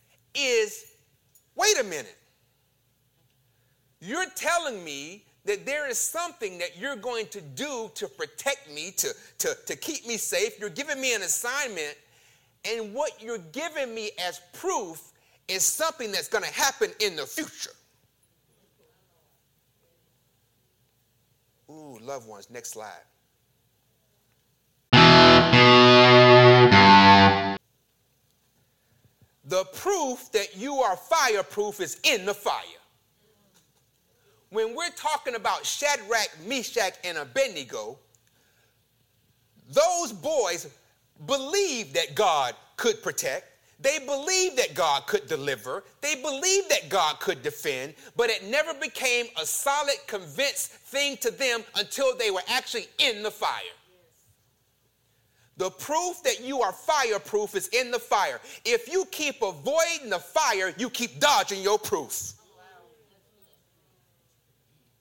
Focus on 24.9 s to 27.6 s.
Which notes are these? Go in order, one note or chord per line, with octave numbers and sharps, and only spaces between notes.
B2 E3
B2
G2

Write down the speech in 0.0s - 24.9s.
is wait a minute. You're telling me that there is something that you're going to do to protect me, to, to, to keep me safe. You're giving me an assignment, and what you're giving me as proof is something that's going to happen in the future. Ooh, loved ones, next slide.